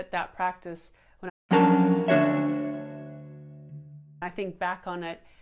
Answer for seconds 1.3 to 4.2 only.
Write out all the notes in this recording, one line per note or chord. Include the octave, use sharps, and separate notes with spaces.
F2 F#3 C#4 D4 A#4 A5
D2 D4 F#4 C#5 E5